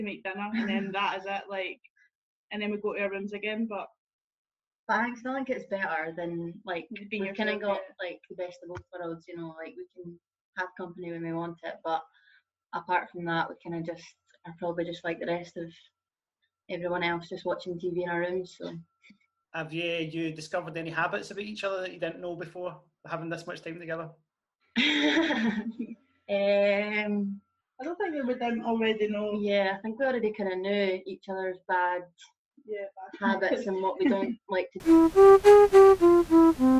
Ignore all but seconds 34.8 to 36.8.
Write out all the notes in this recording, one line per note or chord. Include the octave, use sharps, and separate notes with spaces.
E4
G4
G#4
G4
F4
E4
C4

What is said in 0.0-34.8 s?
make dinner, and then that is it. Like, and then we go to our rooms again. But But I still think it's better than like Being we've kind of yourself, got like the best of both worlds. You know, like we can have company when we want it, but apart from that, we kind of just are probably just like the rest of everyone else, just watching TV in our rooms. So have you you discovered any habits about each other that you didn't know before having this much time together? um, I don't think we didn't already know. yeah, I think we already kind of knew each other's bad Yeah, habits and what we don't like to